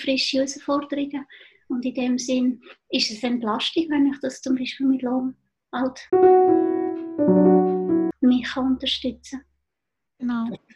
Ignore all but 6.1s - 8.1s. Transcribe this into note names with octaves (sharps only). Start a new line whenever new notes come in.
F#4
F#4
E4
D4
F#3
D4
F#4
E4